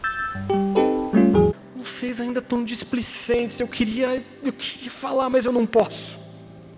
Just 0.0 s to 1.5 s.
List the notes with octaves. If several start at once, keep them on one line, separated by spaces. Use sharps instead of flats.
E6 G6 A6
G2
G3 G4
C4 D#4 G4 A4 B4
G3 A3 C#4 F4
D#2 G#2 E3 F#3 G#4